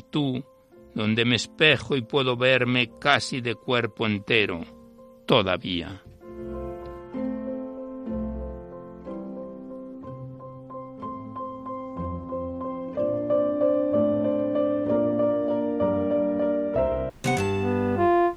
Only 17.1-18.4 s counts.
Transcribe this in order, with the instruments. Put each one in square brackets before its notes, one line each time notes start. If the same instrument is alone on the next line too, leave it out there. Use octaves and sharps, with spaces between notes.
[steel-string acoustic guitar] C3 B3 F#5
G2 D4 A5
[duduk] B3
F4